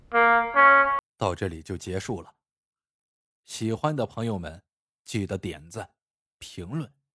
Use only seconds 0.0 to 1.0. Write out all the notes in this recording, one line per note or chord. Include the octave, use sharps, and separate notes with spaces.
A#3
C#4